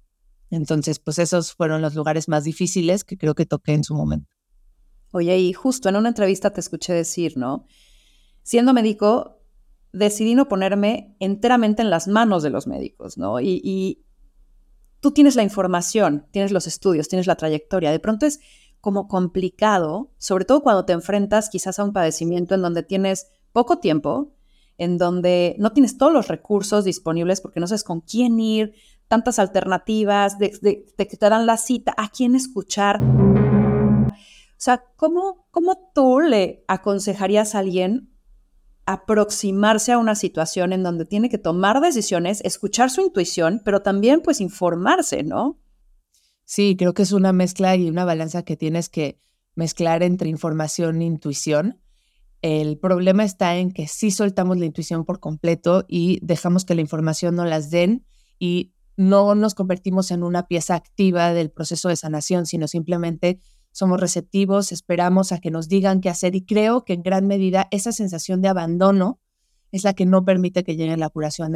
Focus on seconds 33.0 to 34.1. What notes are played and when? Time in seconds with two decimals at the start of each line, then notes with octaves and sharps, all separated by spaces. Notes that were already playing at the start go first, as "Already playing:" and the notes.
Already playing: D2 C3
33.19 G3
33.35 G#3
33.52 G#3